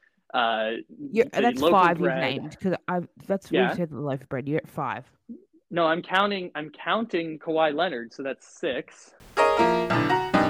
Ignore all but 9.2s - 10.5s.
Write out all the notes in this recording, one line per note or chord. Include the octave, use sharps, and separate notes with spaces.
G#4 A#4 C#5 D#5
F3 A#3 E4 A#4
B1 A2 D3
F#4 A#5
F#2 B2 D4 D#4 G4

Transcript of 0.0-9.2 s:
Uh, Yeah, that's five you've named because I that's Yeah. you said the loaf of bread. You're at five. No, I'm counting. I'm counting Kawhi Leonard, so that's six.